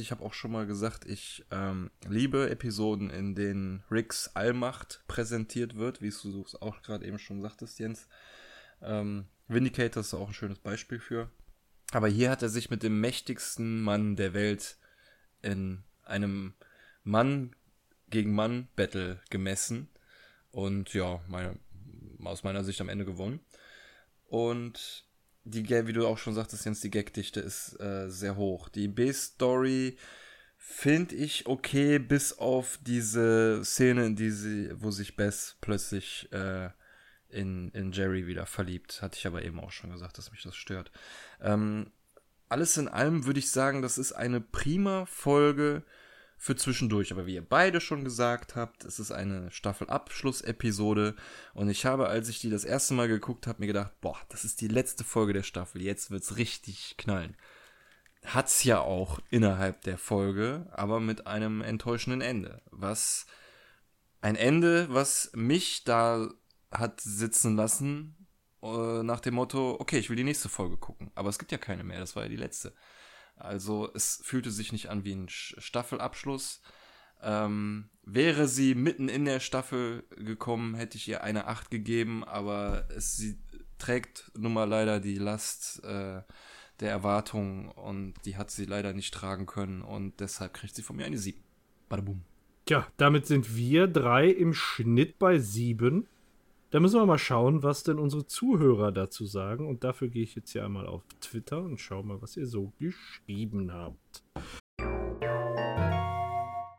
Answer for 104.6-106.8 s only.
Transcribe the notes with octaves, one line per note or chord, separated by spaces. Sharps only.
A#1 A2 G#3 F#4 D6 D7
B2 F4 A4 D5
A2 A3 G#5 A#5
F#2 E3 A#4 B4 E5 G#5
F5 A#5 C#6